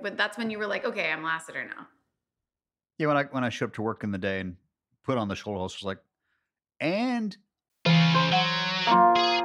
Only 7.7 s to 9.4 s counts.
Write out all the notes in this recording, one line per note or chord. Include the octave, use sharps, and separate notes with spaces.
C#3 E3 F4
C5
F#3 F#5
A#3 F4
G#4 G#5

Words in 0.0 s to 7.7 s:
But that's when you were like, okay, I'm Lassiter now. Yeah, when I when I showed up to work in the day and put on the shoulder holster, was like, and